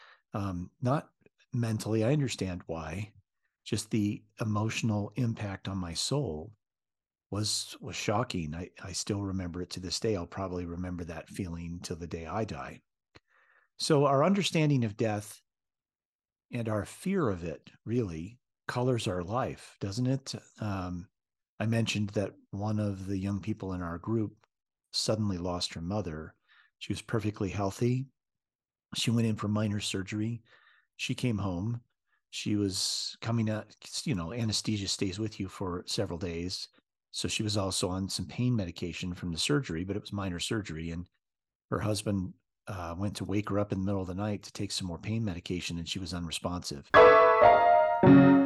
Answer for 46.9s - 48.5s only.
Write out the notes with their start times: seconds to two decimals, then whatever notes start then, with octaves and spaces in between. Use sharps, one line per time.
46.94 A4 B4 E5 C#6 D6 G#6
47.42 D#5 F5 A#5
48.03 C#3 F#3